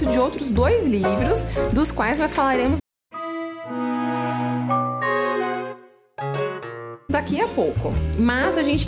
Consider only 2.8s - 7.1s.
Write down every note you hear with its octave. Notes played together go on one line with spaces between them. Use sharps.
E4 D#6
B2 B3 D#4 E4 G#5
C#5 G5 D6
F#4 G#4 C5 C#5 C6 A#6
F#5
C#3 G#5
F#3 G#3 A#3 F#4
A#2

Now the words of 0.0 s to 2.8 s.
de outros dois livros, dos quais nós falaremos